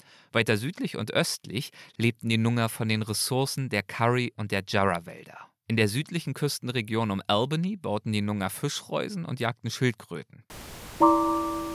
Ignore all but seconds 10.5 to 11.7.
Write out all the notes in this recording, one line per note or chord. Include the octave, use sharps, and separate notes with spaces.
E4 D5 A#5 C6 D6